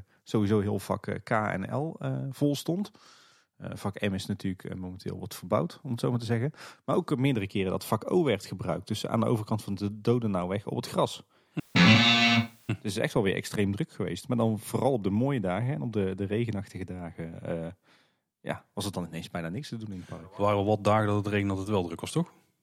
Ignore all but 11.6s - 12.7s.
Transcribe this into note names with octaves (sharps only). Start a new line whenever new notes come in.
F2
A2
A#2